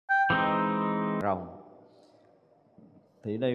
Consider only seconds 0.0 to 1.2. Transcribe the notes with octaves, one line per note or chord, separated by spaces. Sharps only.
G5
E3 G#3 C4 D#4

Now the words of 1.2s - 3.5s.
rồng. Thì đây